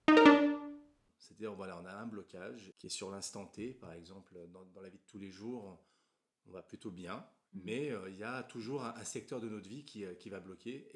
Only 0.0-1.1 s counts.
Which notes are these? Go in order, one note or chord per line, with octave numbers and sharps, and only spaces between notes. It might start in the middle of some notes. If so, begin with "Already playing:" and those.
D#4
A#4
D4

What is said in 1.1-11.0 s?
C'est-à-dire, voilà, on a un blocage qui est sur l'instant T, par exemple, dans, la vie de tous les jours, on va plutôt bien, mhm. mais il y a toujours un, secteur de notre vie qui, qui va bloquer.